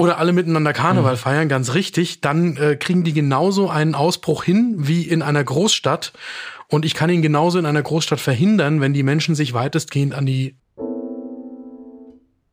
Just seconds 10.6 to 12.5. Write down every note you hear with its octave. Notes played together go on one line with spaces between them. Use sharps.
B3 C4 E4 A4 A#4 C#5